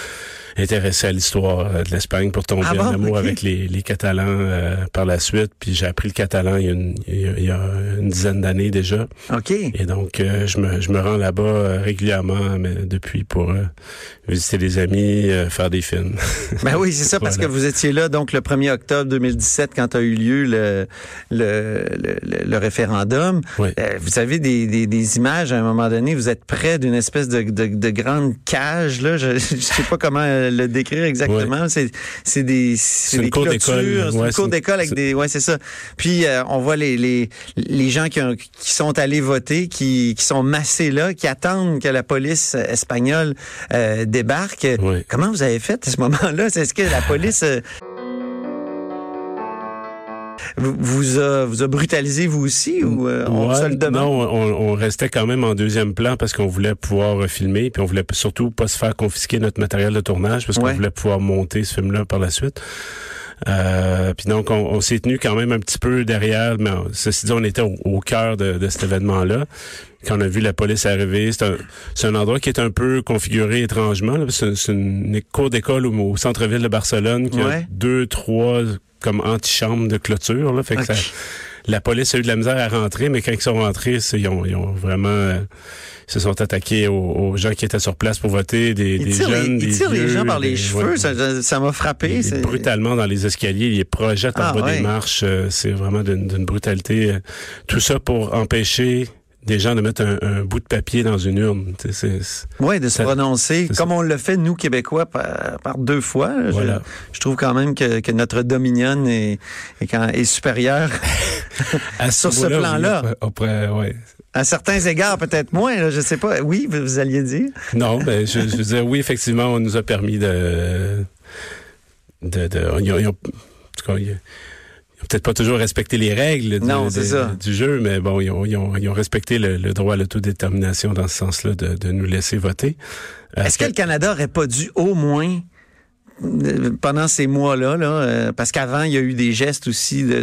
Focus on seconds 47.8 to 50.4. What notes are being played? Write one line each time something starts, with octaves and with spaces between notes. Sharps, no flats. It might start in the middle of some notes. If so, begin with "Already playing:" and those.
Already playing: F#2 B4
B3 C5
F#2
F#2 D4 D5
F#2
F#3 F#4 F#5
F#2
A2 A4 A5
A2
E4
A2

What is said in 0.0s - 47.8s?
intéressé à l'histoire euh, de l'Espagne pour tomber Ah bon? en amour avec les, les Catalans euh, par la suite. Puis j'ai appris le catalan il y a une, il y a- une dizaine d'années déjà. OK. Et donc, euh, je, me, je me rends là-bas euh, régulièrement mais depuis pour euh, visiter des amis, euh, faire des films. Ben oui, c'est ça, parce que vous étiez là donc le 1er octobre 2017 quand a eu lieu le, le, le, le- référendum. Oui. Euh, vous avez des, des, des images à un moment donné, vous êtes près d'une espèce de, de, de grande cage, là. Je, je sais pas comment le, le décrire exactement. C'est c'est des c'est des clôtures, c'est Ouais, une cour d'école avec des ouais c'est ça. Puis euh, on voit les les les gens qui ont- qui sont allés voter, qui qui sont massés là, qui attendent que la police espagnole euh, débarque. Ouais. Comment vous avez fait à ce moment-là? Est-ce que la police euh,